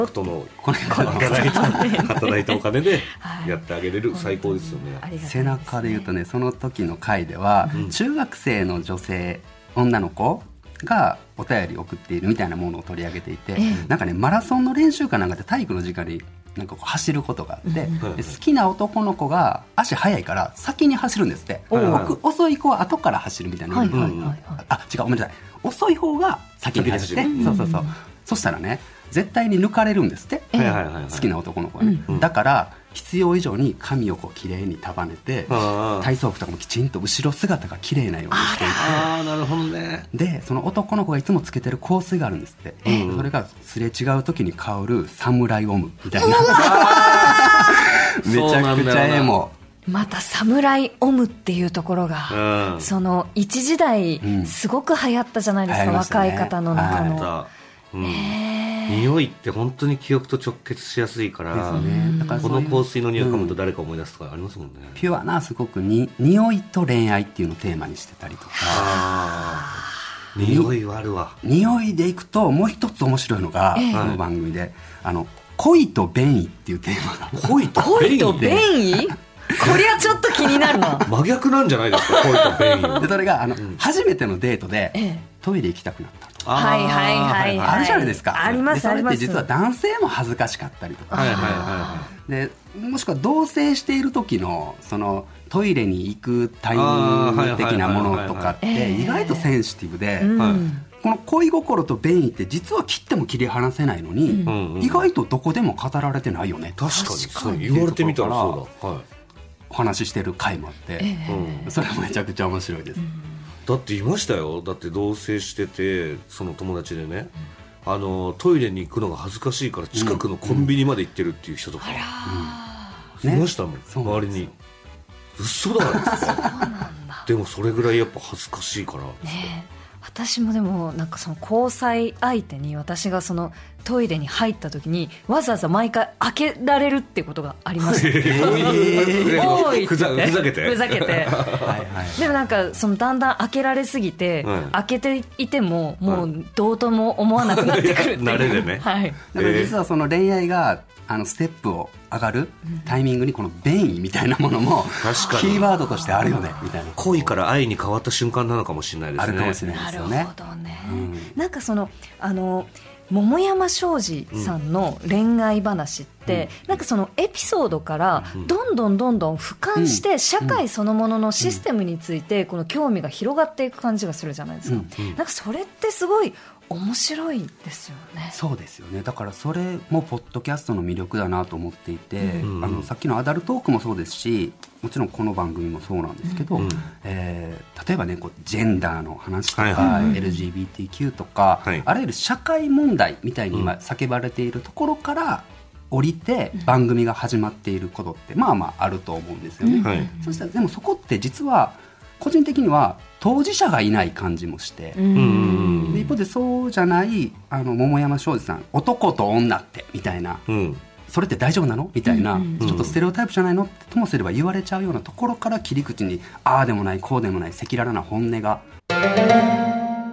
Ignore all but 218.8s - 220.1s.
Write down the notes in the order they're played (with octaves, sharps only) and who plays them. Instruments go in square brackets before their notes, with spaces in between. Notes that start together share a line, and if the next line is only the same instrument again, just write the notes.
[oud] F3
G3
A3
A#3